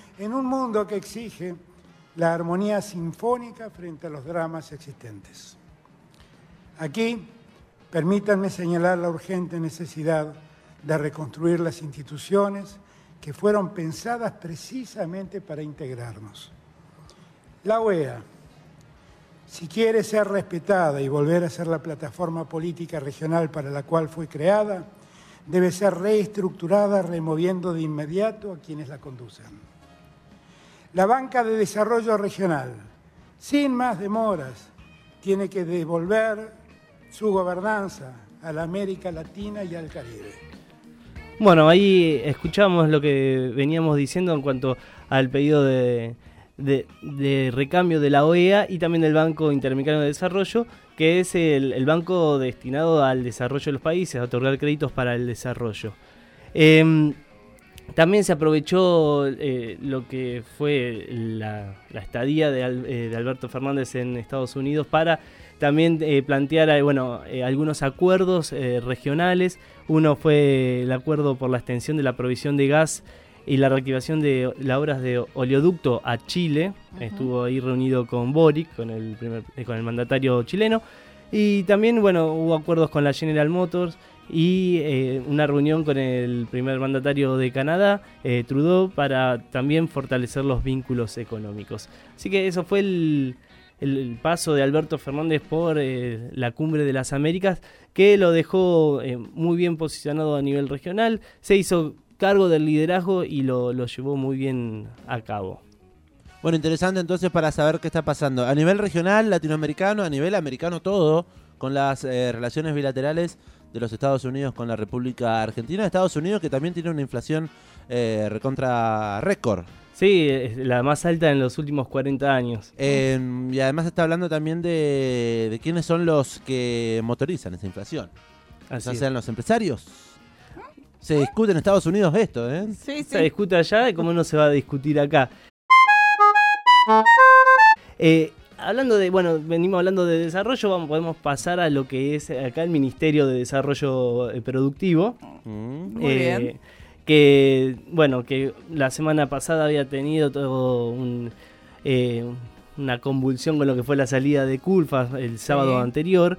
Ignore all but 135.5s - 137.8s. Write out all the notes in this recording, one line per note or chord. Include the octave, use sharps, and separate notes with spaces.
C6
G#5
G#4
G#5
B5
A3
A#5
C5
C5
A5